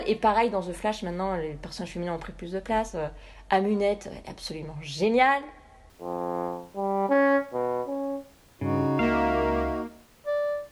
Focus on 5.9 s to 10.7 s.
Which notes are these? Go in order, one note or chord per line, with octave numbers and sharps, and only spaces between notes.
F2
G3
C#4
B2
C#4
G2 C#3 D#4 F#4
C#2 A#3 E5 F5
D5